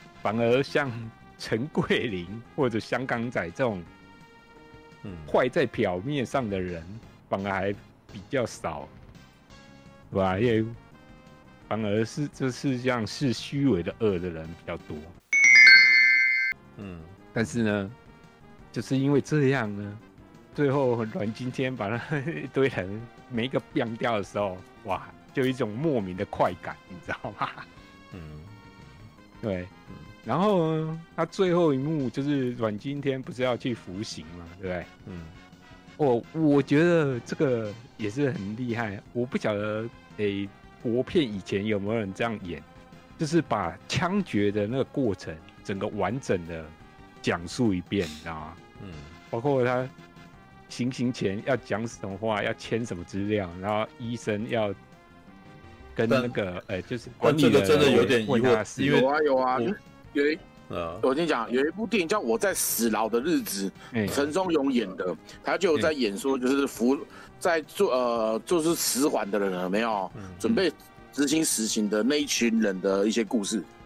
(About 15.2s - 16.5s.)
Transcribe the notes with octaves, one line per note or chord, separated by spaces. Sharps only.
C#7
C7
A6
G6